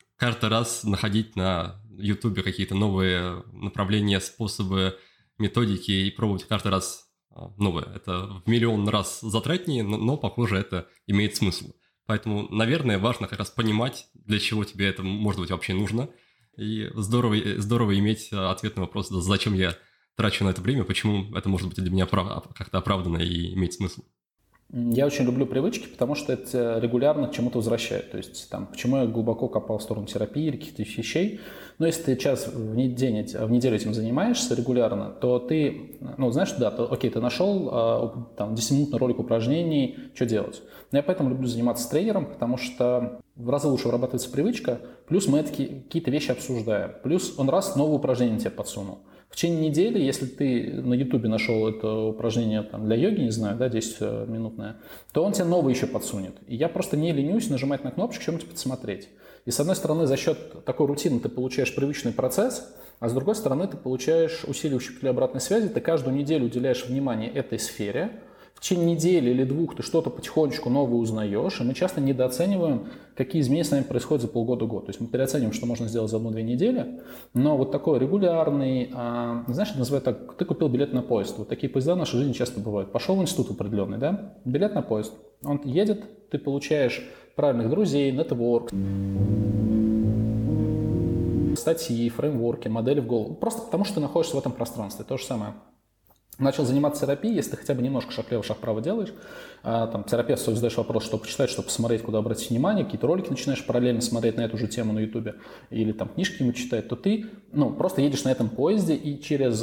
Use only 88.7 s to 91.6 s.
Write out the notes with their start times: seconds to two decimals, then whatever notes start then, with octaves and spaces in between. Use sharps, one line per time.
88.72 G2
89.16 A1
89.60 A2
90.02 A1
90.47 D#3
90.90 F2
91.34 D3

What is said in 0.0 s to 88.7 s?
каждый раз находить на Ютубе какие-то новые направления, способы, методики и пробовать каждый раз новое. Это в миллион раз затратнее, но, похоже, это имеет смысл. Поэтому, наверное, важно как раз понимать, для чего тебе это, может быть, вообще нужно. И здорово, здорово иметь ответ на вопрос, зачем я трачу на это время, почему это может быть для меня как-то оправданно и имеет смысл. Я очень люблю привычки, потому что это регулярно к чему-то возвращает. То есть, там, почему я глубоко копал в сторону терапии или каких-то вещей. Но если ты час в неделю, в неделю этим занимаешься регулярно, то ты, ну, знаешь, да, то, окей, ты нашел а, там 10-минутный ролик упражнений, что делать. Но я поэтому люблю заниматься с тренером, потому что в разы лучше вырабатывается привычка, плюс мы какие-то вещи обсуждаем, плюс он раз новое упражнение тебе подсунул. В течение недели, если ты на Ютубе нашел это упражнение там, для йоги, не знаю, да, 10-минутное, то он тебе новое еще подсунет. И я просто не ленюсь нажимать на кнопочку, что-нибудь подсмотреть. И с одной стороны, за счет такой рутины ты получаешь привычный процесс, а с другой стороны, ты получаешь усиливающие обратной связи, ты каждую неделю уделяешь внимание этой сфере, в течение недели или двух ты что-то потихонечку новое узнаешь, и мы часто недооцениваем, какие изменения с нами происходят за полгода-год. То есть мы переоцениваем, что можно сделать за одну-две недели, но вот такой регулярный, а, знаешь, называют так, ты купил билет на поезд. Вот такие поезда в нашей жизни часто бывают. Пошел в институт определенный, да, билет на поезд, он едет, ты получаешь правильных друзей, нетворк,